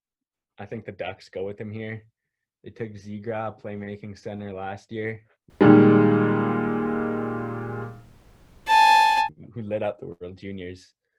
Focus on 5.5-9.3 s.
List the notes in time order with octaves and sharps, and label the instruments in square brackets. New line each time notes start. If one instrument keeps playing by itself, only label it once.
[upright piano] A#2 D#3 G3 G#3
[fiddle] G#5 A5